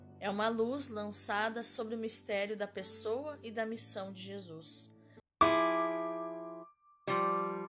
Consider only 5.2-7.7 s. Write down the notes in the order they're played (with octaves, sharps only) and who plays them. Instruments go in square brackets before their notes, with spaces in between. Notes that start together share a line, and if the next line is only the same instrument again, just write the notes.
[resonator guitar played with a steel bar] F3 E4 G#4 [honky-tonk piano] D6
[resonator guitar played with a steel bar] F3 G3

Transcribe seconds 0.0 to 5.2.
é uma luz lançada sobre o mistério da pessoa e da missão de Jesus